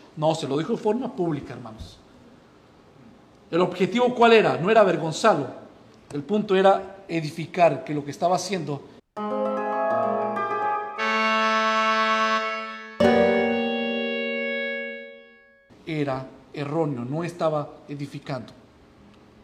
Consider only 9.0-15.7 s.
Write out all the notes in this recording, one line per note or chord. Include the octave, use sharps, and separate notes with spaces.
G#3
C4
E5
G#4
C#6
A#2
G#3
G5
G4
G#4
C#5
A3 C#5
A#3 B3 G4 C#5 D5